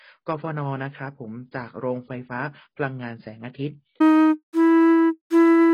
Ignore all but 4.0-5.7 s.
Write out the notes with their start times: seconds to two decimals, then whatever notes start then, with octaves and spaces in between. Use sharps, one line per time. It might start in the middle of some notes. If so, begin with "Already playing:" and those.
Already playing: D#4
4.55 E4
5.32 E4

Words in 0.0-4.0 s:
กฟนนะครับผมจากโรงไฟฟ้าพลังงานแสงอาทิตย์